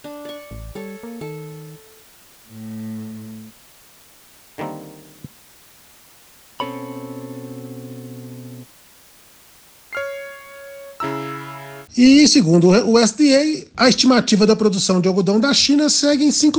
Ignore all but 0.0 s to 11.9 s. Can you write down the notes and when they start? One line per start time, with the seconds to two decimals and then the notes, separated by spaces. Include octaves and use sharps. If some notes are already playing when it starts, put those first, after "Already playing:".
0.04 D4
0.25 D5 C#6
0.51 A1
0.75 G3 A4 C#5
1.03 A#3
1.21 D#3 A4
2.48 A2
4.58 D3 D#3 G3 A#3 C4
6.60 B2 C4 C#4 A4 C#5 B5
9.93 C#5 F6 C7
11.00 C#3 E4 A#5 E6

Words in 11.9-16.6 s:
E segundo o USDA, a estimativa da produção de algodão da China segue em 5